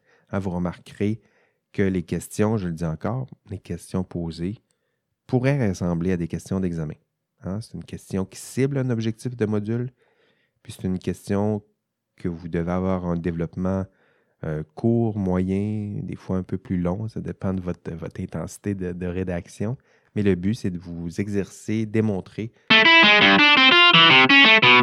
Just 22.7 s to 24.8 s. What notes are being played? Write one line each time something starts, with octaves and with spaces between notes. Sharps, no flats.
A3
E4
G#3
G2
D4
C4
F4
E3
C3
C#4
A3
B2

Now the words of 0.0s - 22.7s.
Hein, vous remarquerez que les questions, je le dis encore, les questions posées pourraient ressembler à des questions d'examen. Hein. C'est une question qui cible un objectif de module, puis c'est une question que vous devez avoir un développement euh, court, moyen, des fois un peu plus long, ça dépend de votre, votre intensité de, rédaction. Mais le but, c'est de vous exercer, démontrer